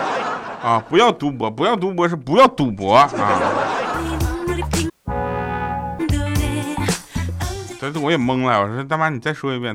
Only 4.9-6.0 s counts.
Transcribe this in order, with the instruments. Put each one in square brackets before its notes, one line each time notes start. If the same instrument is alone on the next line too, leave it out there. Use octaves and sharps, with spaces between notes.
[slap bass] A#1 D#2 [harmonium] F#3 G#4 B4 [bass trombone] B3 [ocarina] G#5